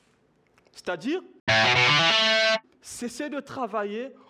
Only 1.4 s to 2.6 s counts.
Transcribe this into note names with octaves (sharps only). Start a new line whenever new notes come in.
A2
B2
B2
D3
E3
A3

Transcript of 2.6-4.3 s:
cesser de travailler